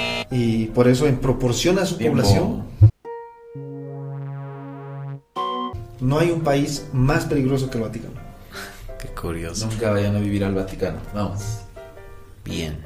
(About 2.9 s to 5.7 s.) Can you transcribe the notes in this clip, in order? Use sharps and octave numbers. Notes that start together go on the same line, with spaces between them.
A#4
C#3
F#3 B3 B4 C6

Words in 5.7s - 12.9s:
no hay un país más peligroso que el Vaticano. Qué curioso. Nunca vayan a vivir al Vaticano. Vamos. Bien.